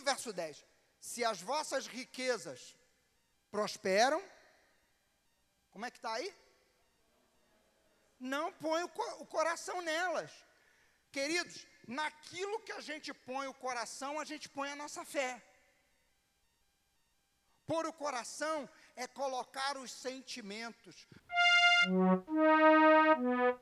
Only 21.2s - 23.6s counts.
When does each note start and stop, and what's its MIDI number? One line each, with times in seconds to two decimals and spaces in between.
21.31 21.83 77
21.84 22.13 54
22.30 23.12 63
23.15 23.49 59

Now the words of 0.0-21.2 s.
verso 10. Se as vossas riquezas prosperam, como é que está aí? Não põe o, o coração nelas. Queridos, naquilo que a gente põe o coração, a gente põe a nossa fé. Pôr o coração é colocar os sentimentos.